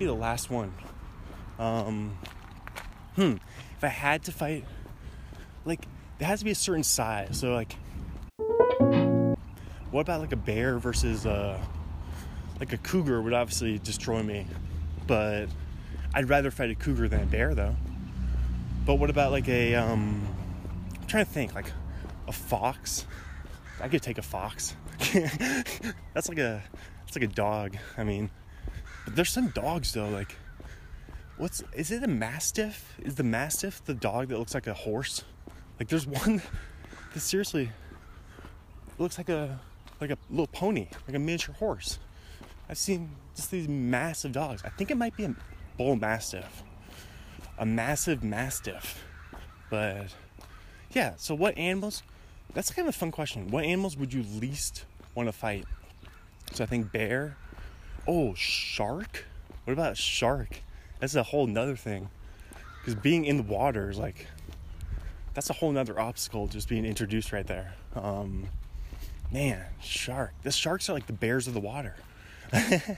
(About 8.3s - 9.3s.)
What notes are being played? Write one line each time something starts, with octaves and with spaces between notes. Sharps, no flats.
A4
A#4
B4
C5
A#2 C#4 C#5
F3
A#2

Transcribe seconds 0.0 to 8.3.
be the last one. Um, hmm. If I had to fight, like, there has to be a certain size. So like,